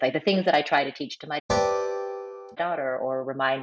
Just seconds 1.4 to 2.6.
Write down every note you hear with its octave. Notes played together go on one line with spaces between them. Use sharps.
G4 B4 C5 D5 E5 A5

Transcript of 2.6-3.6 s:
daughter or remind